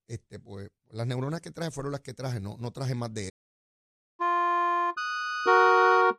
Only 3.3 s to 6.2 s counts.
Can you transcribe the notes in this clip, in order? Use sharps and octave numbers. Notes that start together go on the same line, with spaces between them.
F4
D#6 F#6
F#4 A#4